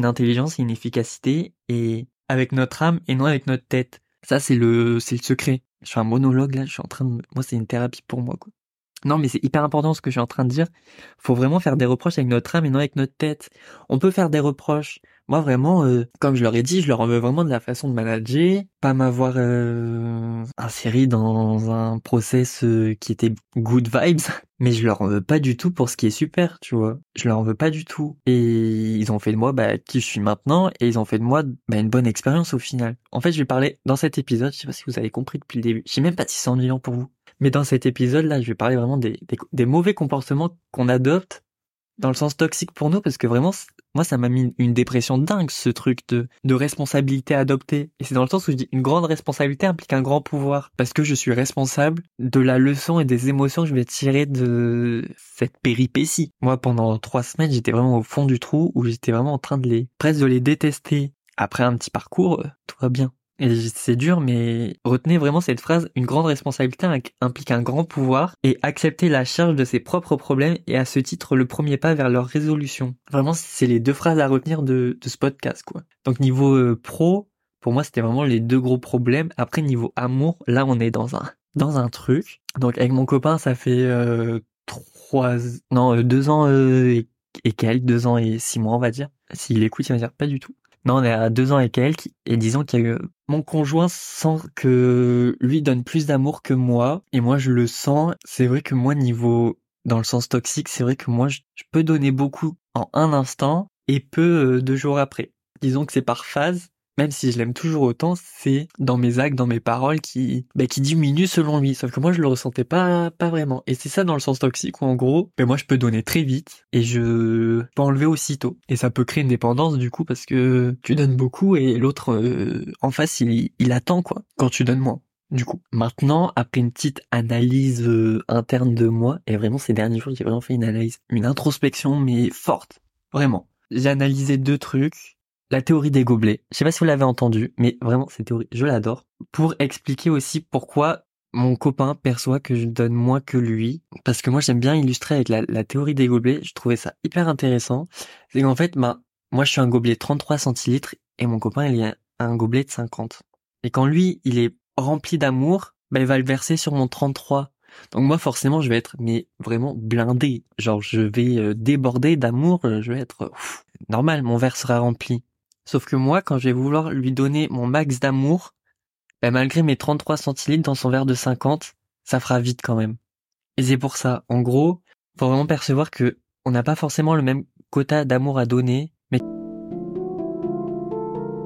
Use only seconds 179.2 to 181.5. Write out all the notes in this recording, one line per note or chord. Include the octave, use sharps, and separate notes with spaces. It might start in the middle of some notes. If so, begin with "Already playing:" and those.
Already playing: F3 A3 D4 E4
D3 F3 G#3 C#4 F4
F#4
E4
D3 F3 G#3 C#4 F4
F4
A4
D3 F3 G#3 A#4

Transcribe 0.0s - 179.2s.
une intelligence et une efficacité et avec notre âme et non avec notre tête. Ça, c'est le, c'est le secret. Je suis un monologue là, je suis en train de, moi, c'est une thérapie pour moi, quoi. Non, mais c'est hyper important ce que je suis en train de dire. Faut vraiment faire des reproches avec notre âme et non avec notre tête. On peut faire des reproches. Moi, vraiment, euh, comme je leur ai dit, je leur en veux vraiment de la façon de manager, pas m'avoir euh, inséré dans un process euh, qui était good vibes, mais je leur en veux pas du tout pour ce qui est super, tu vois. Je leur en veux pas du tout. Et ils ont fait de moi bah, qui je suis maintenant, et ils ont fait de moi bah, une bonne expérience au final. En fait, je vais parler dans cet épisode, je sais pas si vous avez compris depuis le début, je sais même pas si c'est ennuyant pour vous. Mais dans cet épisode-là, je vais parler vraiment des, des, mauvais comportements qu'on adopte dans le sens toxique pour nous, parce que vraiment, moi, ça m'a mis une dépression dingue, ce truc de, de responsabilité adoptée. Et c'est dans le sens où je dis une grande responsabilité implique un grand pouvoir, parce que je suis responsable de la leçon et des émotions que je vais tirer de cette péripétie. Moi, pendant trois semaines, j'étais vraiment au fond du trou, où j'étais vraiment en train de les, presque de les détester. Après un petit parcours, euh, tout va bien. C'est dur, mais retenez vraiment cette phrase, une grande responsabilité implique un grand pouvoir et accepter la charge de ses propres problèmes et à ce titre le premier pas vers leur résolution. Vraiment, c'est les deux phrases à retenir de, ce podcast, quoi. Donc niveau euh, pro, pour moi, c'était vraiment les deux gros problèmes. Après, niveau amour, là, on est dans un, dans un truc. Donc avec mon copain, ça fait euh, trois, non, euh, deux ans et, et quelques, deux ans et six mois, on va dire. S'il écoute, il va dire pas du tout. Non, on est à deux ans et quelques, et disons qu'il mon conjoint sent que lui donne plus d'amour que moi, et moi je le sens. C'est vrai que moi niveau dans le sens toxique, c'est vrai que moi je, peux donner beaucoup en un instant et peu euh, deux jours après. Disons que c'est par phase, même si je l'aime toujours autant, c'est dans mes actes, dans mes paroles qui, bah, qui diminuent selon lui. Sauf que moi, je le ressentais pas, pas vraiment. Et c'est ça dans le sens toxique où en gros, bah, moi, je peux donner très vite et je peux enlever aussitôt. Et ça peut créer une dépendance du coup parce que tu donnes beaucoup et l'autre euh, en face, il, il attend quoi quand tu donnes moins. Du coup, maintenant, après une petite analyse euh, interne de moi, et vraiment ces derniers jours, j'ai vraiment fait une analyse, une introspection, mais forte. Vraiment. J'ai analysé deux trucs la théorie des gobelets. Je sais pas si vous l'avez entendu, mais vraiment cette théorie, je l'adore. Pour expliquer aussi pourquoi mon copain perçoit que je donne moins que lui, parce que moi j'aime bien illustrer avec la, théorie des gobelets. Je trouvais ça hyper intéressant. C'est qu'en fait, ben, moi je suis un gobelet 33 centilitres et mon copain il est un gobelet de 50. Et quand lui il est rempli d'amour, ben il va le verser sur mon 33. Donc moi forcément je vais être mais vraiment blindé, genre je vais euh, déborder d'amour, je vais être normal, mon verre sera rempli. Sauf que moi, quand je vais vouloir lui donner mon max d'amour, bah, malgré mes 33 centilitres dans son verre de 50, ça fera vite quand même. Et c'est pour ça, en gros, faut vraiment percevoir que on n'a pas forcément le même quota d'amour à donner, mais